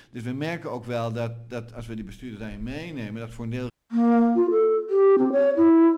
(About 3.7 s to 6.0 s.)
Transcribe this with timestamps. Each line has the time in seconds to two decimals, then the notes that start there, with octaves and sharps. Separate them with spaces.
3.92 A#3
4.36 F4
4.51 A4
4.90 G4
5.18 C4
5.32 C#5
5.57 E4